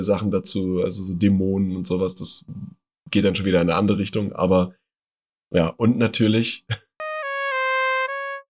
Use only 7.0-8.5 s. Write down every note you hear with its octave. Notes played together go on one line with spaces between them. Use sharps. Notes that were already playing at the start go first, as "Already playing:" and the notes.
Already playing: D#5
C#5
C5
C#5